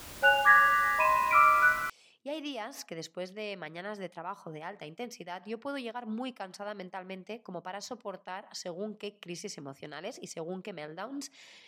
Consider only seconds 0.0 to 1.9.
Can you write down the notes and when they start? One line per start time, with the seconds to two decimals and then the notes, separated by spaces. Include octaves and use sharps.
0.22 C#5 G#5 F#6 F7
0.45 D6 G#6 A#6 B6
0.98 D#5 B5 C6 D#7 E7
1.31 D6 E6 F6 B6 D7
1.62 F#6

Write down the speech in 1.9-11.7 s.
Y hay días que después de mañanas de trabajo de alta intensidad yo puedo llegar muy cansada mentalmente como para soportar según qué crisis emocionales y según qué meltdowns